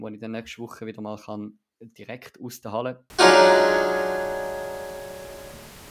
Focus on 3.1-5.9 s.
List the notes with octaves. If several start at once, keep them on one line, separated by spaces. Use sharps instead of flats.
F#3 G#3 D4 D#4 F4 F#4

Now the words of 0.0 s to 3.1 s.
wo ich dann nächste Woche wieder mal kann direkt aus der Halle